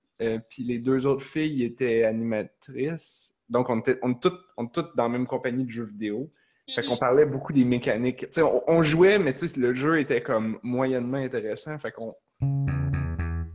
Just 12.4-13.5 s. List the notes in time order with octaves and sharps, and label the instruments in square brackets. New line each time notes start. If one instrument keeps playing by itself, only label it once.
[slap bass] C#3
E2
E2
E2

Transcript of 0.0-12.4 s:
euh, puis les deux autres filles étaient animatrices. Donc on était, on toutes, on est toutes dans la même compagnie de jeux vidéo. Fait qu'on parlait beaucoup des mécaniques. On, on jouait, mais le jeu était comme moyennement intéressant. Fait qu'on,